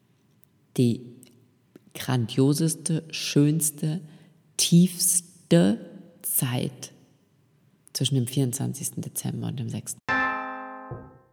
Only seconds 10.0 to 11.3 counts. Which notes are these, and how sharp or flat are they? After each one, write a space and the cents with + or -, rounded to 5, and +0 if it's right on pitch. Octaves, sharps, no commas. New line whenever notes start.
G#3 +25 C4 +0 A5 +0